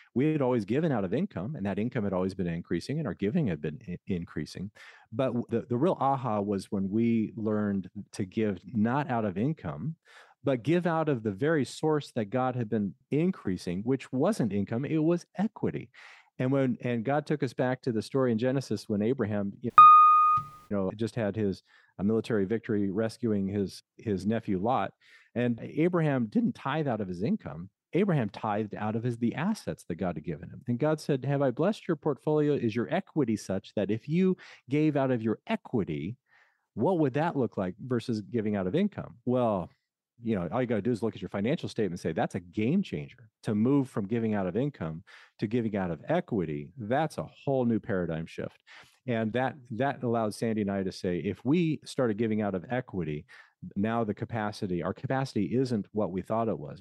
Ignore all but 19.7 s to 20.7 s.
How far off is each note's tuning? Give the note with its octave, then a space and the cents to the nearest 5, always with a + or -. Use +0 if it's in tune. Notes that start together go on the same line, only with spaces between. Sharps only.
D#6 -15